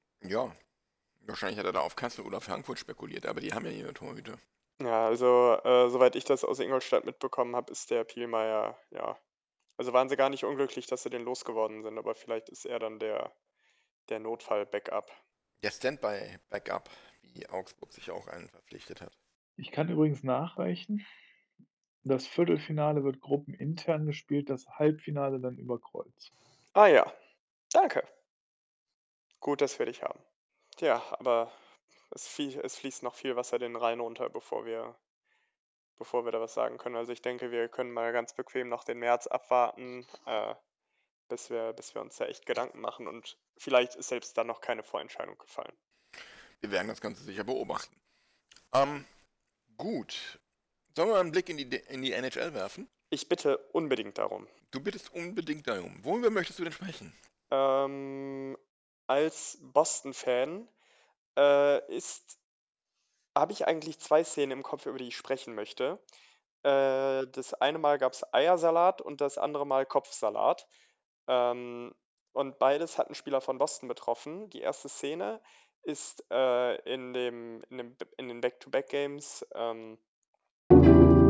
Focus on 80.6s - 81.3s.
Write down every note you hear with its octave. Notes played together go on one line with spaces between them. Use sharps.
E2 C#3 F#3 D4 F#4
E4 G4
E4 G4